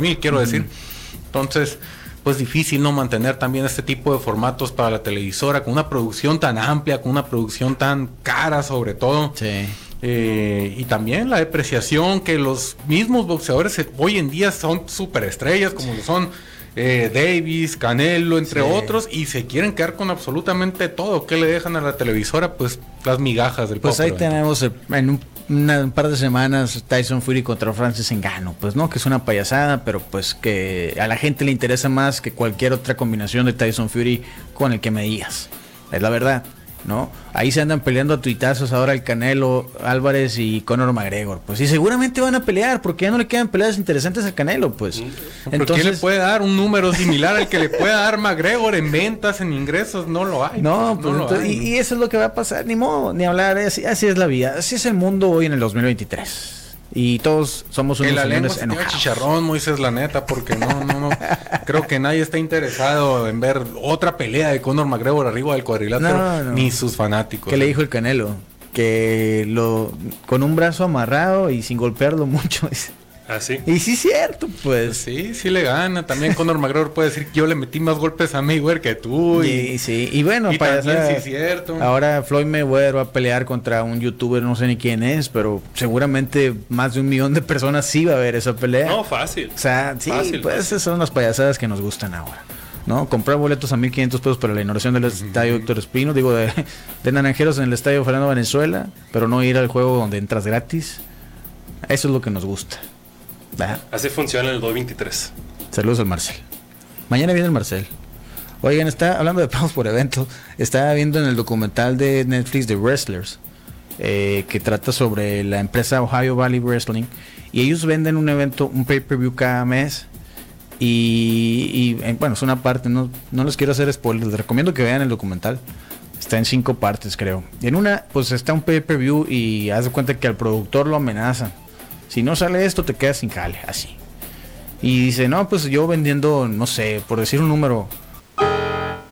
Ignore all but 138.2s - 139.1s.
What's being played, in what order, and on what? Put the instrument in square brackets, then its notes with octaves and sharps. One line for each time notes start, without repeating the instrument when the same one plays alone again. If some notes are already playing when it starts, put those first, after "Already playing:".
[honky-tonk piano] F1 G#4 G5 D#6